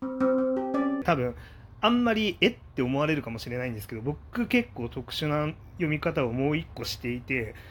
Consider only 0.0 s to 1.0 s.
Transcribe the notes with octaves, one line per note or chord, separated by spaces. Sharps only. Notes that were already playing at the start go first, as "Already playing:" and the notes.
C4
C4
C4
G4
C#4 D5